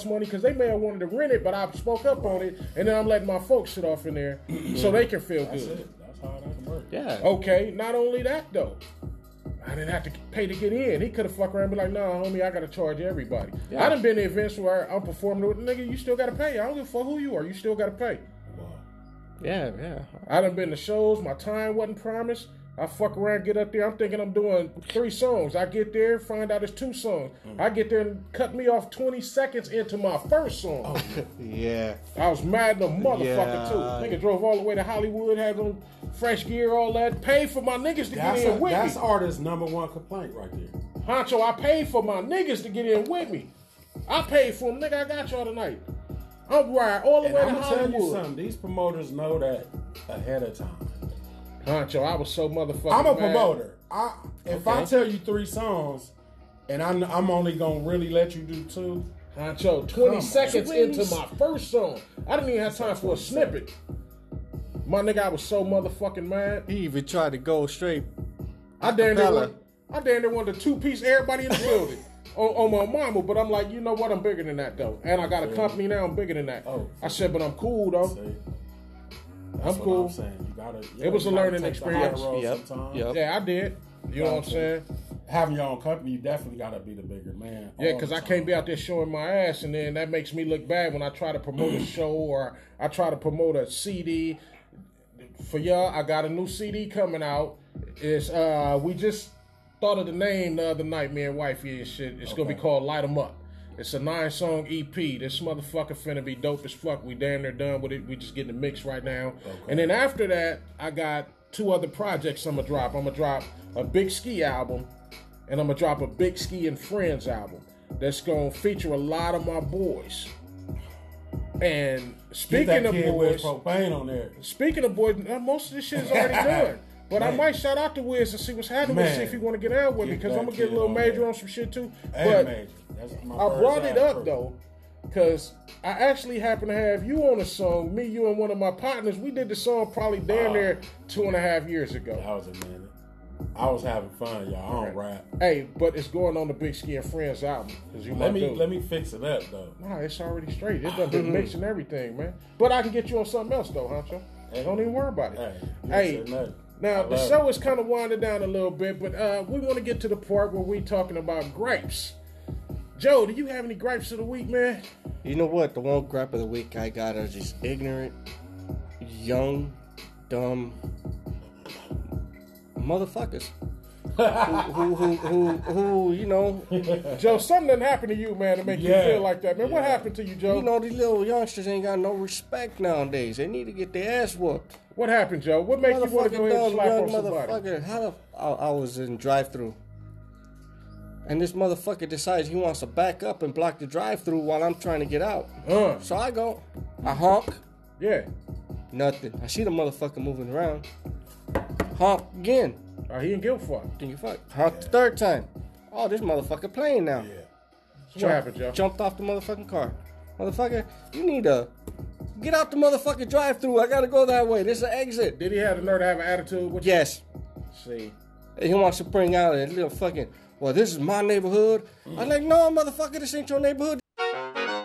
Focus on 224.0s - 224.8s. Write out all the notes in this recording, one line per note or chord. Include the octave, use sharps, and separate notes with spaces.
F#4 A#4
C3
F#3 A#3 C#4 G#4 A#4 B4
G#2 F#5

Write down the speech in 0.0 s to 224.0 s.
money because they may have wanted to rent it, but I spoke up on it, and then I'm letting my folks sit off in there so they can feel That's good. it. That's how that can work. Yeah. Okay, not only that though. I didn't have to pay to get in. He could have fucked around and be like, nah, homie, I gotta charge everybody. Yeah. I done been to events where I'm performing with a nigga, you still gotta pay. I don't give a fuck who you are, you still gotta pay. Wow. Yeah, yeah. I done been to shows, my time wasn't promised. I fuck around, get up there. I'm thinking I'm doing three songs. I get there, find out it's two songs. Mm. I get there and cut me off 20 seconds into my first song. Oh, yeah. I was mad than a motherfucker Yeah. too. Nigga drove all the way to Hollywood, had on fresh gear, all that. Paid for my niggas to That's, get in a, with that's me. That's artist's number one complaint right there. Huncho, I paid for my niggas to get in with me. I paid for them, nigga. I got y'all tonight. I'm right all the And way I'm to gonna tell you something. These promoters know that ahead of time. Huncho, I was so motherfucking. I'm a mad. promoter. I if I tell you three songs, and I'm I'm only gonna really let you do two. Huncho, 20 on. seconds Twins. into my first song. I didn't even have time for a snippet. My nigga, I was so motherfucking mad. He even tried to go straight. I damn near Acapella. want, I damn near wanted to two piece everybody in the building on, on my mama, but I'm like, you know what? I'm bigger than that though, and I got a company now. I'm bigger than that. Oh. I said, but I'm cool though. See, I'm that's what cool. I'm saying. You gotta. It was a gotta learning take the high experience. Yep. sometimes. Yep. Yeah, I did. You know what I'm saying? Having your own company, you definitely gotta be the bigger man. Yeah, because I time. can't be out there showing my ass, and then that makes me look bad when I try to promote a show or I try to promote a CD. For y'all, I got a new CD coming out. It's uh, we just thought of the name the other night, me and wifey and shit. It's gonna be called Light 'Em Up. It's a nine song EP. This motherfucker finna be dope as fuck. We damn near done with it. We just getting the mix right now. And then after that, I got two other projects I'm gonna drop. I'm gonna drop a Big Ski album and I'm gonna drop a Big Ski and Friends album that's gonna feature a lot of my boys. And speaking of boys, propane on there. speaking of boys, most of this shit is already done. But I might shout out to Wiz and see what's happening. Man. See if he want to get out with me because I'm gonna get a little on major there. on some shit too. But major. That's my I brought it up though, because I actually happen to have you on a song. Me, you, and one of my partners. We did the song probably damn Ah. near two and a half years ago. That was a minute. I was having fun, y'all. I don't rap. Hey, but it's going on the Big Skin Friends album you Let me dude. let me fix it up though. Nah, it's already straight. It done been mixing everything, man. But I can get you on something else though, Honcho. Hey. Don't even worry about it. Hey, Hey. Now the show it. is kind of winding down a little bit, but uh, we want to get to the part where we talking about gripes. Joe, do you have any gripes of the week, man? You know what? The one gripe of the week I got is just ignorant, young, dumb motherfuckers. who, who, who, who, who, you know, Joe, something done happened to you, man, to make Yeah. you feel like that, man. What happened to you, Joe? you know, these little youngsters ain't got no respect nowadays. They need to get their ass whooped. What happened, Joe? What made you want to go ahead and slap on somebody? How the I, I was in drive-through, and this motherfucker decides he wants to back up and block the drive-through while I'm trying to get out. Uh, So I go, I honk, yeah. nothing. I see the motherfucker moving around. Honk again. Uh, he in guilt for it. Think you fuck? Honk the third time. Oh, this motherfucker playing now. Yeah. What happened, Joe? Jumped off the motherfucking car. Motherfucker, you need to get out the motherfucking drive-through. I gotta go that way. This is an exit. Did he have the nerve to have an attitude? What Yes. see? He wants to bring out a little fucking. Well, this is my neighborhood. I'm like, no, motherfucker, this ain't your neighborhood.